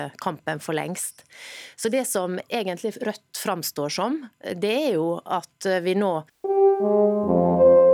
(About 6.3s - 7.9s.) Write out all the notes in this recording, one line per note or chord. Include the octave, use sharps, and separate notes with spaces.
G4
G#3
F2
C5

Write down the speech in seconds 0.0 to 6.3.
kampen for lengst. Så det som egentlig Rødt framstår som, det er jo at vi nå